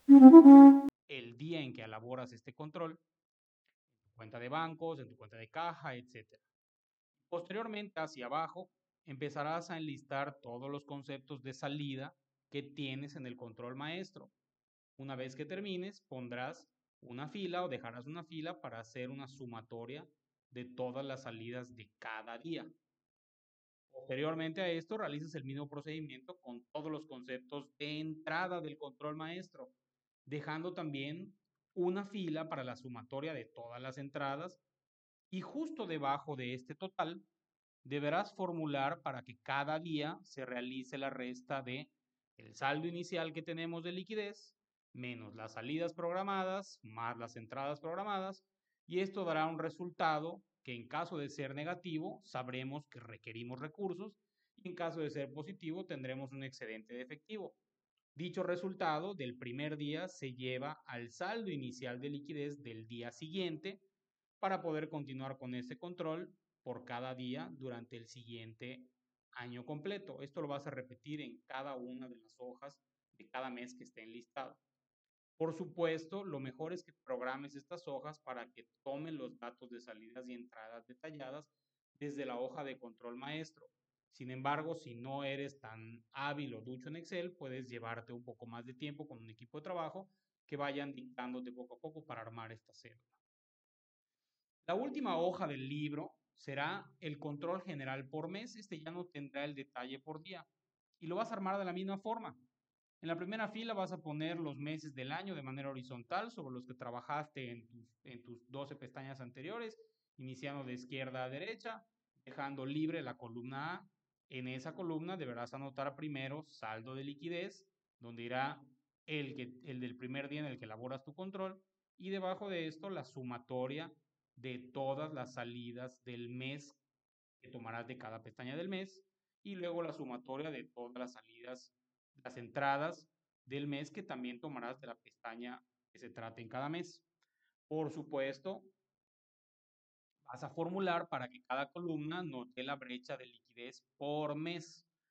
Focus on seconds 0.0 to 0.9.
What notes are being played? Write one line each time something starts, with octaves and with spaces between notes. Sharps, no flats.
C#4
C4
E4
C#4